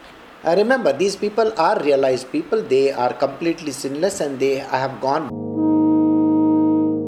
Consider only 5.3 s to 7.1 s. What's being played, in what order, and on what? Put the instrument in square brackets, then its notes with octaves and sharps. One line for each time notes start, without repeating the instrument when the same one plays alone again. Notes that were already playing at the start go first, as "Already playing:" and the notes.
Already playing: [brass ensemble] G#2 D#3 A#3
D#4